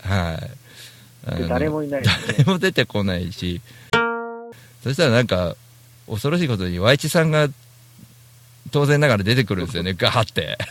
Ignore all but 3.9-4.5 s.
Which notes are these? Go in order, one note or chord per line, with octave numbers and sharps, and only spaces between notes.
A#3